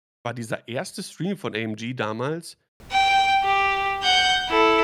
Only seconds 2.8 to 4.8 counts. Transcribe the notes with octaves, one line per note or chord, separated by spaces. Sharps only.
G5
G4
F#5 G6
E4 A4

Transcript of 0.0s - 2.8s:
war dieser 1. Stream von AMG damals